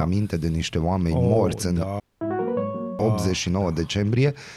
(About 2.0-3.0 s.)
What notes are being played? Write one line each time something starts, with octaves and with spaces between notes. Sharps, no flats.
G#2 E4
F#4
F#3 A#3 A#4
B4
G#2 C#5
F#3 A#3